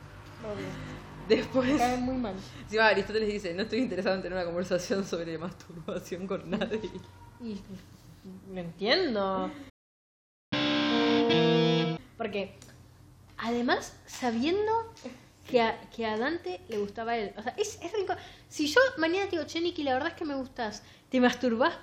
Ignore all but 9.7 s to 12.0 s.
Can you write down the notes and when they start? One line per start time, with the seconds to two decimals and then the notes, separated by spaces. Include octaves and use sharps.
10.53 D4 C5
10.91 A#3
11.30 E3 E4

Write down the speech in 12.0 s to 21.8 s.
Porque, además, sabiendo que a, que a Dante le gustaba él. O sea, es, es rico. Si yo mañana te digo, che, Niki, la verdad es que me gustas, ¿te masturbás